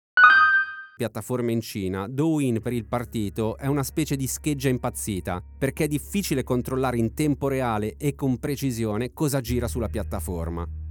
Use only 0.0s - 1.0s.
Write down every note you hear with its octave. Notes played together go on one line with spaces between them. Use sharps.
F#6
D#6
G6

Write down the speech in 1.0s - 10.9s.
piattaforme in Cina, Douyin per il partito è una specie di scheggia impazzita, perché è difficile controllare in tempo reale e con precisione cosa gira sulla piattaforma.